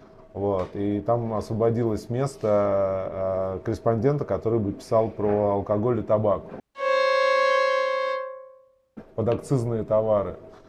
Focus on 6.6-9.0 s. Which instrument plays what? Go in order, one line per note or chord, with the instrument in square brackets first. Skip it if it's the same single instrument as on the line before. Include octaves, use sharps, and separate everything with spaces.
[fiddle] C5 C#5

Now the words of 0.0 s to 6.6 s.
вот, и там освободилось место э, корреспондента, который бы писал про алкоголь и табак,